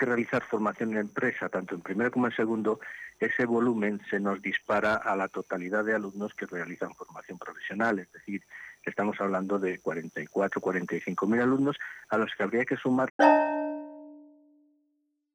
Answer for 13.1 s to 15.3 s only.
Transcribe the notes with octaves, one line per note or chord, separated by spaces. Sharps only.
D4 C#5 D#5 E5 A5 A#5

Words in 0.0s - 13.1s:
que realizar formación en empresa, tanto en primero como en segundo, ese volumen se nos dispara a la totalidad de alumnos que realizan formación profesional, es decir, estamos hablando de 44, 45 mil alumnos, a los que habría que sumar